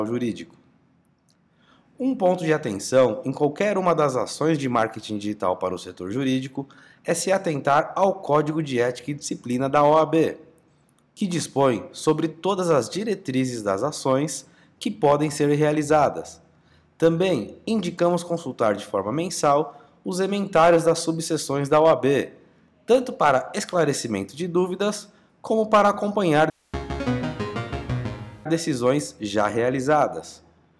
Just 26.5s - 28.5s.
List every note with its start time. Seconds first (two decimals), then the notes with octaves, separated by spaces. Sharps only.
26.74 C#2 C#3
26.90 C#2 C#3
27.00 C#4
27.06 B2 B3
27.23 D#3 D#4
27.40 G#2 G#3
27.56 A#2 A#3
27.72 C#2 C#3
27.89 B1 B2
28.05 G#2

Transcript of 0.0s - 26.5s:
jurídico. Um ponto de atenção em qualquer uma das ações de marketing digital para o setor jurídico é se atentar ao Código de Ética e Disciplina da OAB, que dispõe sobre todas as diretrizes das ações que podem ser realizadas. Também indicamos consultar de forma mensal os ementários das subseções da OAB, tanto para esclarecimento de dúvidas como para acompanhar